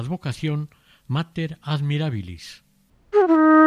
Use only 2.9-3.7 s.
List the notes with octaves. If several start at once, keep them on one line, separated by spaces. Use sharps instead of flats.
G#4
F#4
E4
D#4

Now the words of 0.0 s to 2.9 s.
advocación Mater Admirabilis,